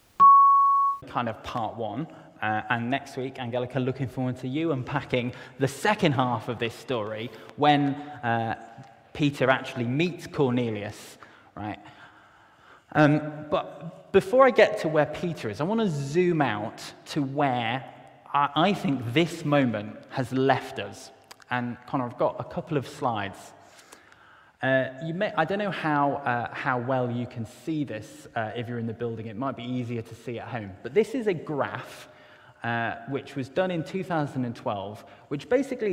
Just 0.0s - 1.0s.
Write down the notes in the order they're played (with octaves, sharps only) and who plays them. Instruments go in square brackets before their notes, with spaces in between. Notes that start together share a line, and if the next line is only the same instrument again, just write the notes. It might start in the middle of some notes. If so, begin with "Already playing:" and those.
[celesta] C#6